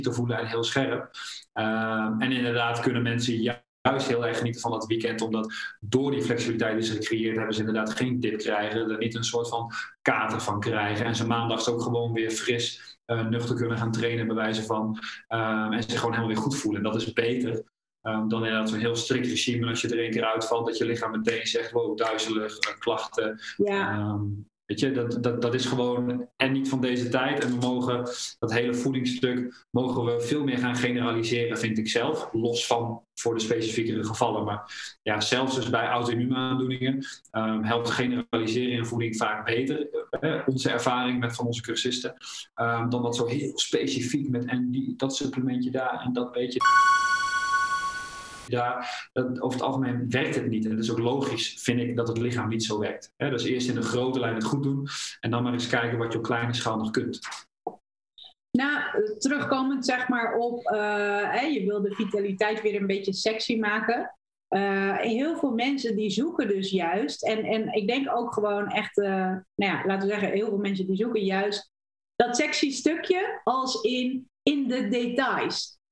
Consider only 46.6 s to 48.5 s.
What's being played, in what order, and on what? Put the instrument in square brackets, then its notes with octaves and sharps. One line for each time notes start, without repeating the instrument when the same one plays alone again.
[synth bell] C#6 F#6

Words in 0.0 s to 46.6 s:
te voelen en heel scherp. Um, en inderdaad kunnen mensen juist heel erg genieten van dat weekend, omdat door die flexibiliteit die ze gecreëerd hebben, ze inderdaad geen dip krijgen, er niet een soort van kater van krijgen en ze maandags ook gewoon weer fris uh, nuchter kunnen gaan trainen, bij wijze van. Um, en zich gewoon helemaal weer goed voelen. En dat is beter um, dan inderdaad zo'n heel strikt regime. Als je er één keer uitvalt, dat je lichaam meteen zegt: wow, duizelig, uh, klachten. Ja. Um, Weet je, dat, dat, dat is gewoon en niet van deze tijd. En we mogen dat hele voedingsstuk mogen we veel meer gaan generaliseren, vind ik zelf. Los van voor de specifiekere gevallen. Maar ja, zelfs dus bij auto-immuunaandoeningen um, helpt generaliseren in voeding vaak beter. onze ervaring met van onze cursisten. Um, dan dat zo heel specifiek met en die, dat supplementje daar en dat beetje